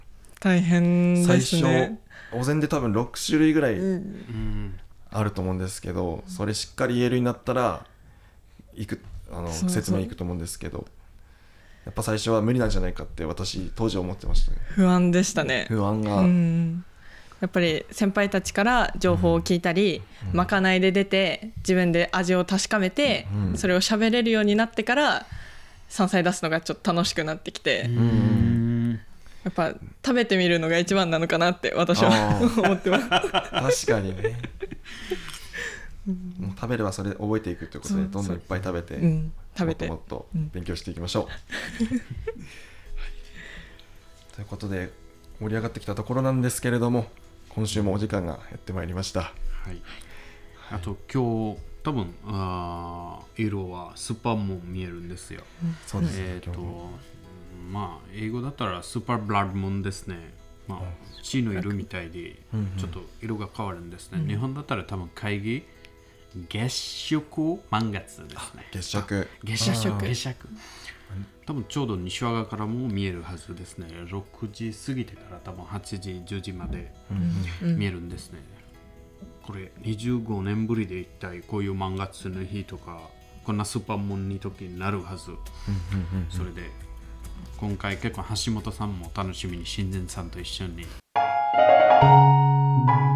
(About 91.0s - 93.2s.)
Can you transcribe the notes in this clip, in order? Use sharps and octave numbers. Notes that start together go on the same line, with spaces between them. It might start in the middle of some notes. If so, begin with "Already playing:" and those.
F5 G#5
F5
D#5 F#5
C#5 F5
D#5 F#5
F5 G#5
C#3 F#5 A#5
B2
C#3 G#5 B5